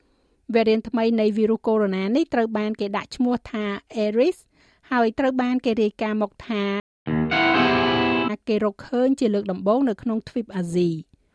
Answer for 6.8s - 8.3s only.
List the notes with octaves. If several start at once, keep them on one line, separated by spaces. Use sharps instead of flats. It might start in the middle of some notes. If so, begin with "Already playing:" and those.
D#2
C4 E4 F5 F#5
B3 E4 G4 G#4 C5 E5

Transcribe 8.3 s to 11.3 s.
គេរកឃើញជាលើកដំបូងនៅក្នុងទ្វីបអាស៊ី